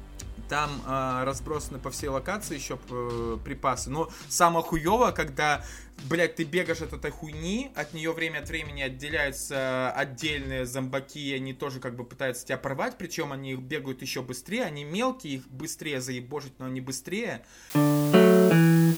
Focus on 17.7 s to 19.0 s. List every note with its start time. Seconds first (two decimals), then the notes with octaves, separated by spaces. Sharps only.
17.75 D3
18.14 F#3 A3
18.51 E3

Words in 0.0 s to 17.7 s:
там э, разбросаны по всей локации еще э, припасы. Но самое хуево, когда, блядь, ты бегаешь от этой хуйни, от нее время от времени отделяются отдельные зомбаки, и они тоже как бы пытаются тебя порвать, причем они бегают еще быстрее, они мелкие, их быстрее заебожить, но они быстрее.